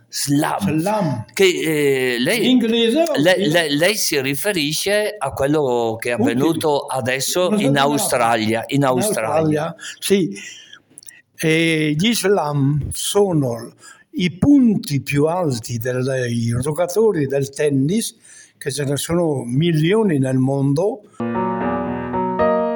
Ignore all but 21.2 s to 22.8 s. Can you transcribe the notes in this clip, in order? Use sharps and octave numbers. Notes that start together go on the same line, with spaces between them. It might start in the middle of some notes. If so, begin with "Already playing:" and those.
Already playing: A#2 B4
F#3
E2
B2
F#3
A#3 D#5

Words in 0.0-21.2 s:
Slam. slam. Che eh, lei, inglese, lei, lei, lei, si riferisce a quello che è avvenuto adesso in Australia. In Australia. Australia sì. Gli slam sono i punti più alti dei giocatori del tennis, che ce ne sono milioni nel mondo